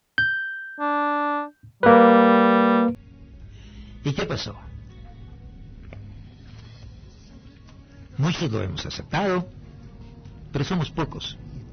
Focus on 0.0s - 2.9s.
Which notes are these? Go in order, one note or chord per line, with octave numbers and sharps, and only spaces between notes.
G6
D4
G3 A#3 B4